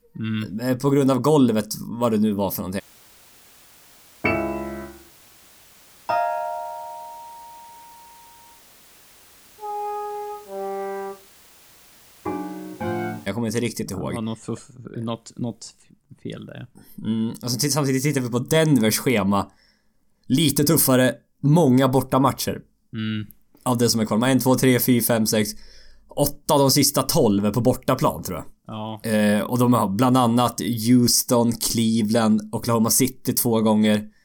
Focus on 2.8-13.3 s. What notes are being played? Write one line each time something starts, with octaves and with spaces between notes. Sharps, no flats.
C#2 G#3 E4 C#7 E7
D#5 F5 G#5 A#5
G#4
G3
C#3 F#3 D4 D#4 F#4 G#4 G#5
A2 D3 F3 A3 F4 C5 F#5 G#5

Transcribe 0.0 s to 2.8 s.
Mm. Eh, På grund av golvet, vad det nu var för någonting.